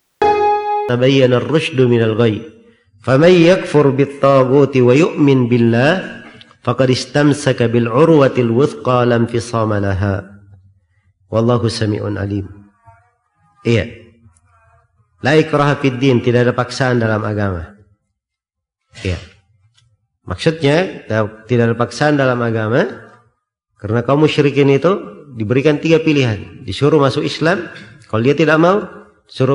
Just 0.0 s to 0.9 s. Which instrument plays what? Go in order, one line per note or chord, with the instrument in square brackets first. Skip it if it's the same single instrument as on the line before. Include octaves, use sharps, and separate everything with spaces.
[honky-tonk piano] G#4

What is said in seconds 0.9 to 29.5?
tabayyana ar-rusydu minal ghayy. Faman yakfur bit-taghuti wa yu'min billah, faqad istamsaka bil 'urwatil wuthqa lam fisama laha. Wallahu sami'un alim. Iya. La ikraha fid din, tidak ada paksaan dalam agama. Iya. Maksudnya, tidak ada paksaan dalam agama, Karena kaum musyrikin itu diberikan tiga pilihan. Disuruh masuk Islam. Kalau dia tidak mau, suruh